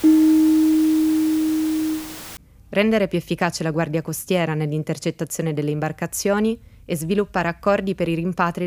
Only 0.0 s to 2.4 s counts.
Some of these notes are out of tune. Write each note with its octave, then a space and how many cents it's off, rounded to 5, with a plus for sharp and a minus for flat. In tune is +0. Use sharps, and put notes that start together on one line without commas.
D#4 +15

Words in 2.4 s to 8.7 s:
Rendere più efficace la guardia costiera nell'intercettazione delle imbarcazioni e sviluppare accordi per i rimpatri